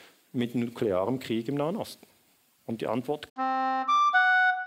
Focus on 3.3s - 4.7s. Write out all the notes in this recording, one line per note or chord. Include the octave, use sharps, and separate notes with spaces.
C4
D6
F#5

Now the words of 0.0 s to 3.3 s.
mit nuklearem Krieg im Nahen Osten? Und die Antwort